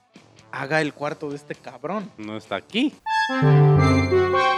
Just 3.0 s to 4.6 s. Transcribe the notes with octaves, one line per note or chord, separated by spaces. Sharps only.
A5 G#6
C4
D3 G4
F#2 C4 D6 C7
F#4
C5 G5 C6 C#6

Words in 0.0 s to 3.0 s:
haga el cuarto de este cabrón. No está aquí.